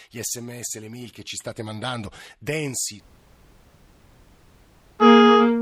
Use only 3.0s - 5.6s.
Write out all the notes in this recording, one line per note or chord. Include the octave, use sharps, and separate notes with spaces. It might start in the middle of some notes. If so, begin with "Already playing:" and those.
A#3 G#4